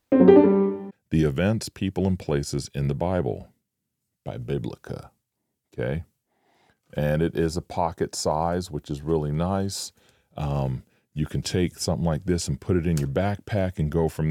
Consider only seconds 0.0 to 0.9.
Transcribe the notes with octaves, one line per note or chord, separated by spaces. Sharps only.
C4
F#3
G4
D4
G3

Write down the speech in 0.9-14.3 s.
the Events, People, and Places in the Bible by Biblica. Okay. And it is a pocket size, which is really nice. Um, you can take something like this and put it in your backpack and go from